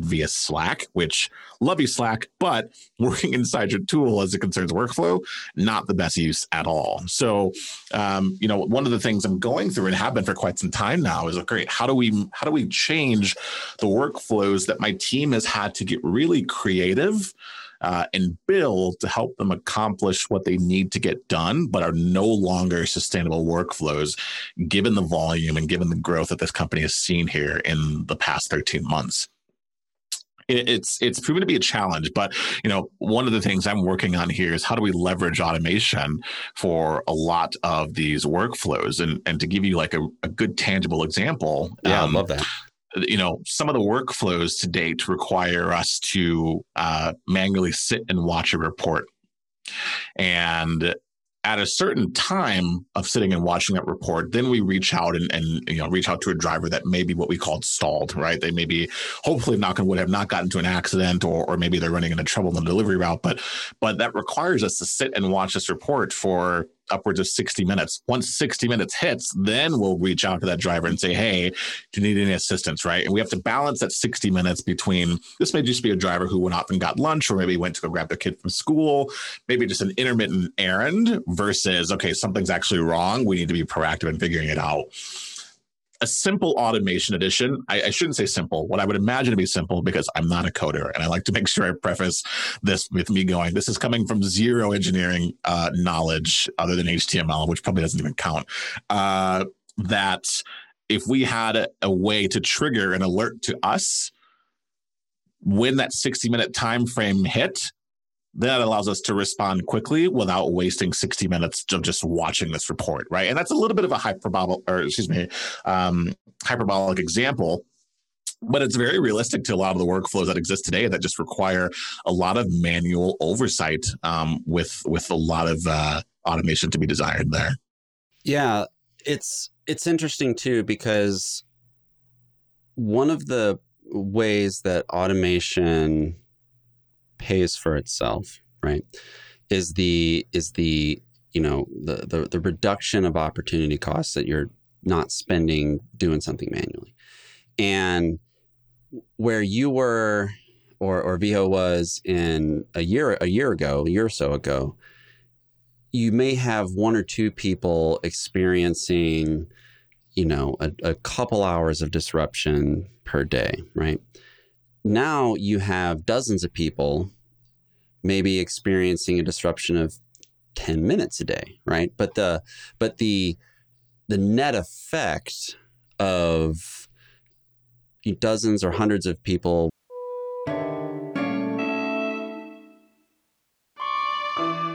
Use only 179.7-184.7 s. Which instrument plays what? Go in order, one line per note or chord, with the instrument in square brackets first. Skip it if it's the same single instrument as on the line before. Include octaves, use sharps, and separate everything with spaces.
[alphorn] B4
[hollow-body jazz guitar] D3 C#5 [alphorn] D#3 [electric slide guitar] G4 E5
[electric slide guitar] A#2 G3 [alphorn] A3 [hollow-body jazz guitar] C#4 D5 F5 [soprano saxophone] C#5
[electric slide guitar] D#4 F#4 [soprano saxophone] E5
[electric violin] D5 [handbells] C6 C#6
[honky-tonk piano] E3 D6